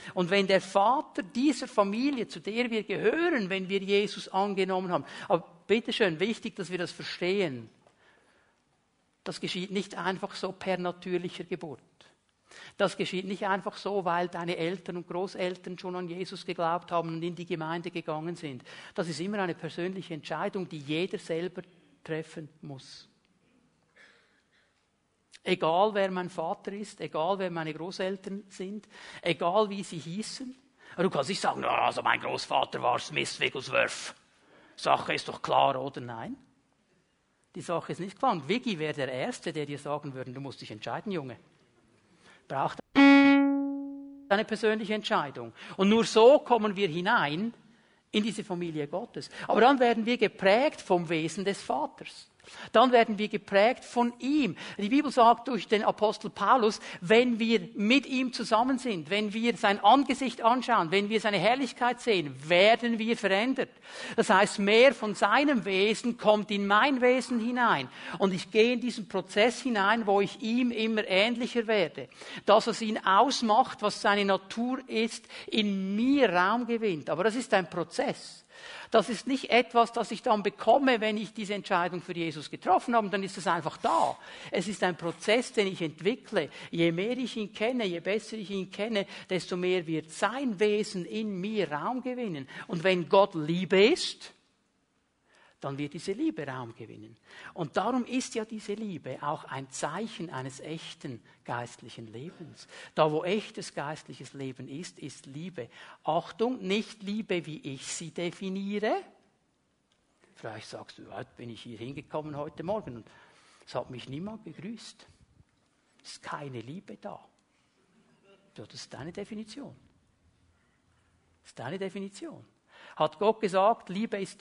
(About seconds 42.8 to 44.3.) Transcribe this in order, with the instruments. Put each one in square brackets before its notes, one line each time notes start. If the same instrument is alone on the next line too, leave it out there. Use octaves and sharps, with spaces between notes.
[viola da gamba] C#4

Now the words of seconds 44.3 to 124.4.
eine persönliche Entscheidung. Und nur so kommen wir hinein in diese Familie Gottes. Aber dann werden wir geprägt vom Wesen des Vaters. Dann werden wir geprägt von ihm. Die Bibel sagt durch den Apostel Paulus, wenn wir mit ihm zusammen sind, wenn wir sein Angesicht anschauen, wenn wir seine Herrlichkeit sehen, werden wir verändert. Das heißt, mehr von seinem Wesen kommt in mein Wesen hinein. Und ich gehe in diesen Prozess hinein, wo ich ihm immer ähnlicher werde. Das, was ihn ausmacht, was seine Natur ist, in mir Raum gewinnt. Aber das ist ein Prozess. Das ist nicht etwas, das ich dann bekomme, wenn ich diese Entscheidung für Jesus getroffen habe, dann ist es einfach da. Es ist ein Prozess, den ich entwickle. Je mehr ich ihn kenne, je besser ich ihn kenne, desto mehr wird sein Wesen in mir Raum gewinnen. Und wenn Gott Liebe ist, dann wird diese Liebe Raum gewinnen. Und darum ist ja diese Liebe auch ein Zeichen eines echten geistlichen Lebens. Da, wo echtes geistliches Leben ist, ist Liebe. Achtung, nicht Liebe, wie ich sie definiere. Vielleicht sagst du, heute bin ich hier hingekommen heute Morgen und es hat mich niemand begrüßt. Es ist keine Liebe da. Das ist deine Definition. Das ist deine Definition. Hat Gott gesagt, Liebe ist